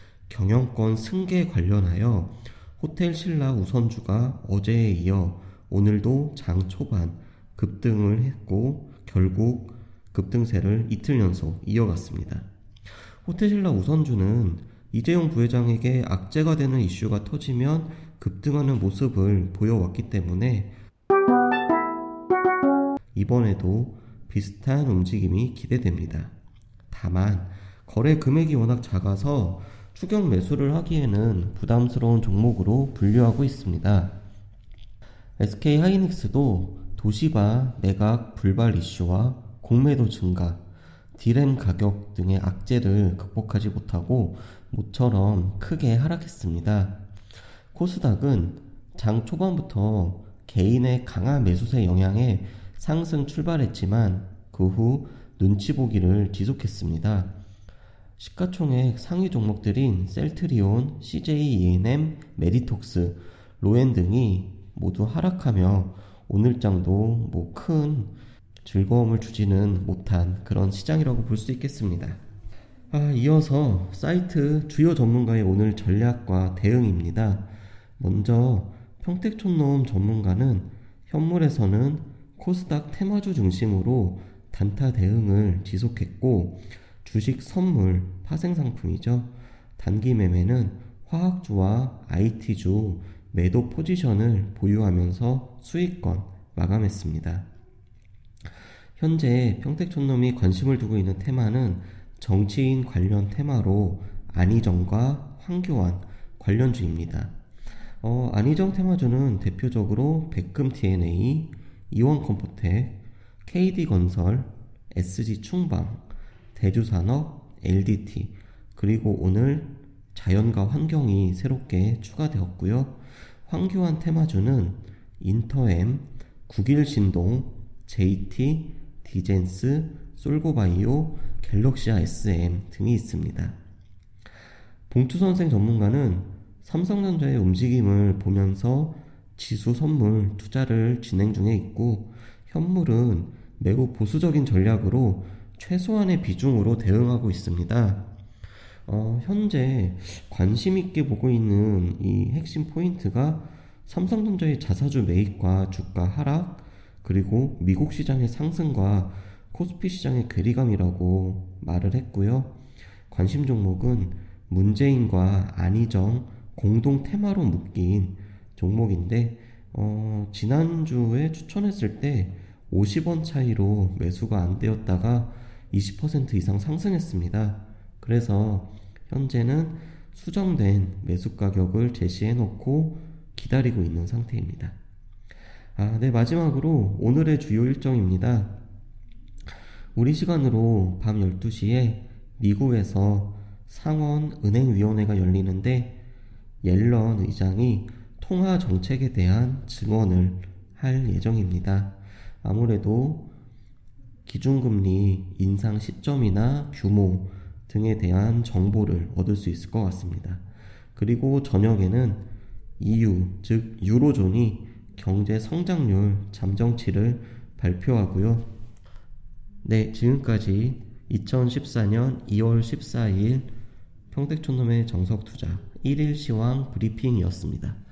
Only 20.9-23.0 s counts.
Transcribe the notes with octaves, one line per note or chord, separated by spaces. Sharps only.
G4
B3
A5
E4
F#4
F#4
C#4